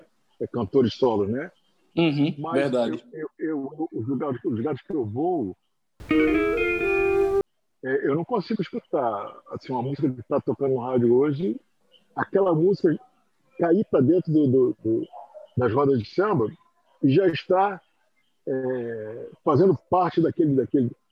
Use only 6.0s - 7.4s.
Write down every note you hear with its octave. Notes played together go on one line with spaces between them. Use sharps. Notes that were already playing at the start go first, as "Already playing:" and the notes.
D#4 A#4
F#4
F4 G4
E4 G#4
A#4
F4 A4
F4 G4